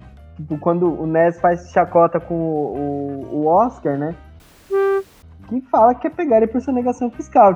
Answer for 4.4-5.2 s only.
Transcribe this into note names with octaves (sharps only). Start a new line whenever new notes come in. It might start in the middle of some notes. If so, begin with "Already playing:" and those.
G4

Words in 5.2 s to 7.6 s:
Que fala que quer pegar ele por sonegação fiscal.